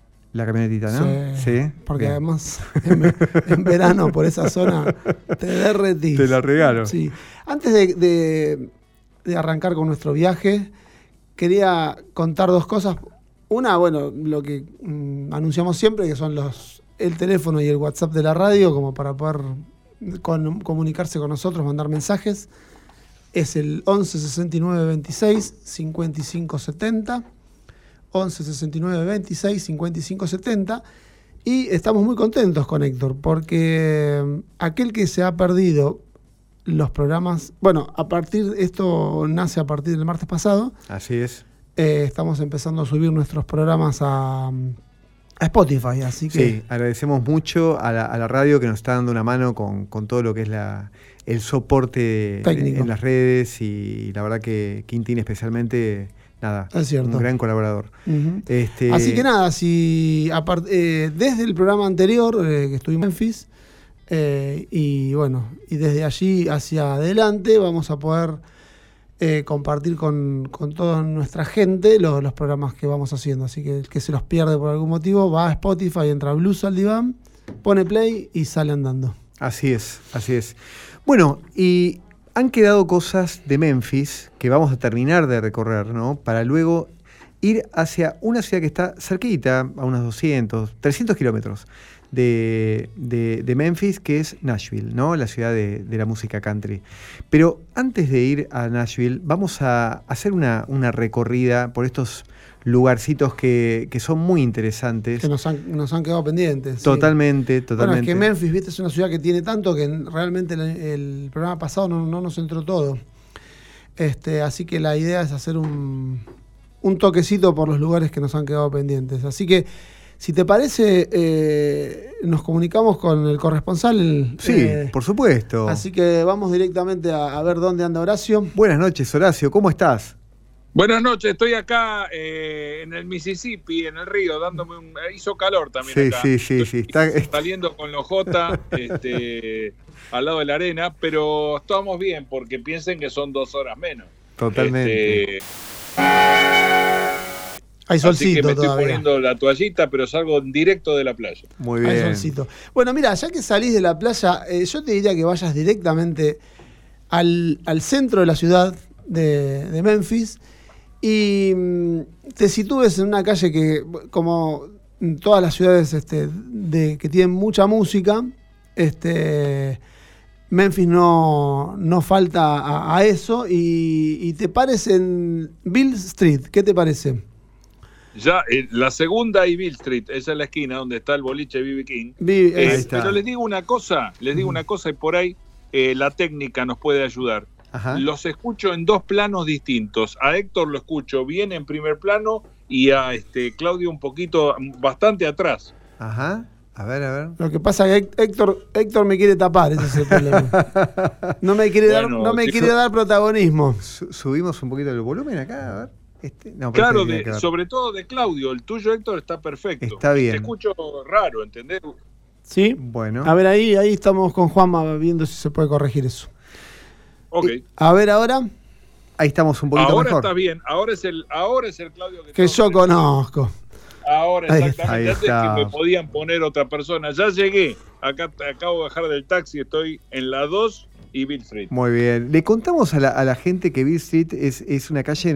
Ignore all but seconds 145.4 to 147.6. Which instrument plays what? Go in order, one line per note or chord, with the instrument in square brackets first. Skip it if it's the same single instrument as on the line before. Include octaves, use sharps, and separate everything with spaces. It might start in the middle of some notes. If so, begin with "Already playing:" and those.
[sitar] F#2 C#3 [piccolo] F#5